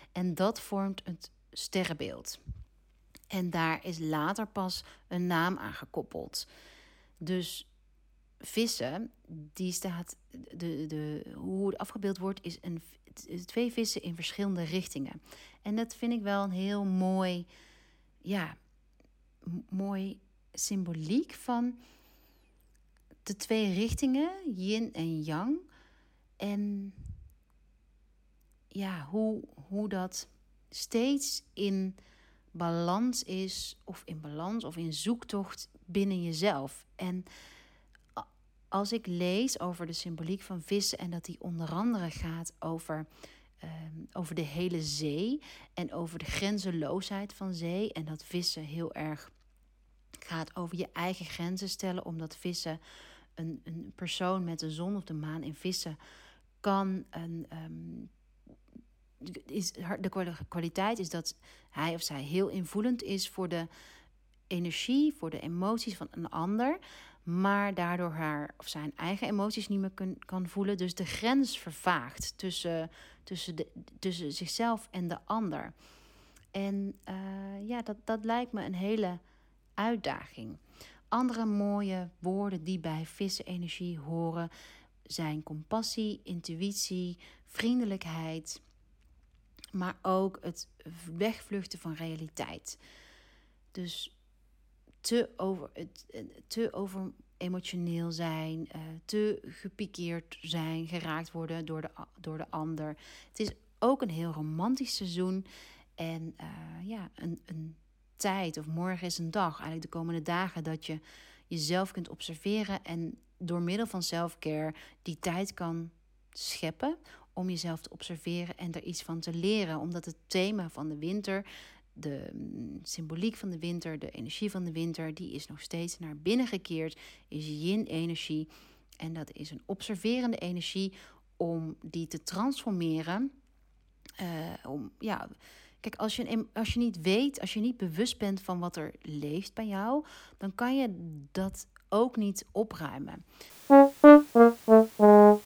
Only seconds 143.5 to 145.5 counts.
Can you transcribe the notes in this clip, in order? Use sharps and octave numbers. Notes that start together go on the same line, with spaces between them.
C#4
D4
A#3
A3
G#3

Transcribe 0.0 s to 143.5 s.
En dat vormt het sterrenbeeld. En daar is later pas een naam aan gekoppeld. Dus vissen, die staat, de, de, hoe het afgebeeld wordt, is een, twee vissen in verschillende richtingen. En dat vind ik wel een heel mooi, ja, mooi symboliek van de twee richtingen, yin en yang. En ja, hoe, hoe dat steeds in balans is, of in balans of in zoektocht binnen jezelf. En als ik lees over de symboliek van vissen en dat die onder andere gaat over, ehm, over de hele zee en over de grenzeloosheid van zee en dat vissen heel erg gaat over je eigen grenzen stellen, omdat vissen een, een persoon met de zon of de maan in vissen kan een. Um, is, de kwaliteit is dat hij of zij heel invoelend is voor de energie, voor de emoties van een ander, maar daardoor haar of zijn eigen emoties niet meer kun, kan voelen. Dus de grens vervaagt tussen, tussen, de, tussen zichzelf en de ander. En uh, ja, dat, dat lijkt me een hele uitdaging. Andere mooie woorden die bij vissenenergie horen zijn compassie, intuïtie, vriendelijkheid, maar ook het wegvluchten van realiteit. Dus te over, te over emotioneel zijn, uh, te gepikeerd zijn, geraakt worden door de, door de ander. Het is ook een heel romantisch seizoen. En uh, ja, een, een tijd of morgen is een dag, eigenlijk de komende dagen, dat je jezelf kunt observeren en door middel van self-care die tijd kan scheppen om jezelf te observeren en er iets van te leren. Omdat het thema van de winter, de mm, symboliek van de winter, de energie van de winter, die is nog steeds naar binnen gekeerd, is yin-energie. En dat is een observerende energie om die te transformeren. Uh, om, ja, kijk, als je, als je niet weet, als je niet bewust bent van wat er leeft bij jou, dan kan je dat ook niet opruimen.